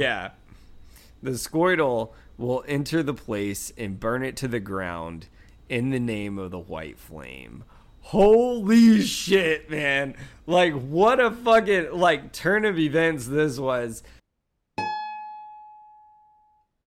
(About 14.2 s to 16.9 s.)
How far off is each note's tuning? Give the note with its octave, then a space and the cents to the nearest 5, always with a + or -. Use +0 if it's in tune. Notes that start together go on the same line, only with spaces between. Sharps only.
G#5 +40